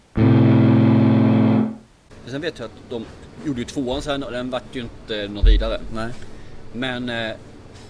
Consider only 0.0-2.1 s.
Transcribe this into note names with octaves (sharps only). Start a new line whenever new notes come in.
A2 C3